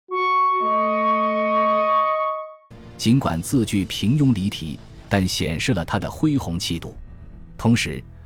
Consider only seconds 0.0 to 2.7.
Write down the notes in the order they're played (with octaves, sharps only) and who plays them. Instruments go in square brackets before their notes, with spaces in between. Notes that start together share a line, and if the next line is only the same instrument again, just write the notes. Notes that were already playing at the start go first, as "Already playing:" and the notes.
[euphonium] F#4 [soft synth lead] C#6
[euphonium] A3 [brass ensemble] D#5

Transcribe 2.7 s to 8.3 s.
尽管字句平庸离题，但显示了他的恢宏气度。同时，